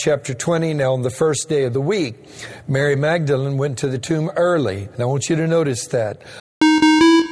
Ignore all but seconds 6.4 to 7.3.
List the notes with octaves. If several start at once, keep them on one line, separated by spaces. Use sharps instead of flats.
D#4
D#4
E4